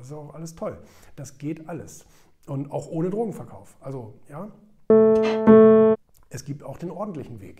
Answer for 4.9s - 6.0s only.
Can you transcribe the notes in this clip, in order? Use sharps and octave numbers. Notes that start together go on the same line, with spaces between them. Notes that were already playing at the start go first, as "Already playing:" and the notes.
Already playing: A3
A3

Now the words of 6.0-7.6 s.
es gibt auch den ordentlichen Weg.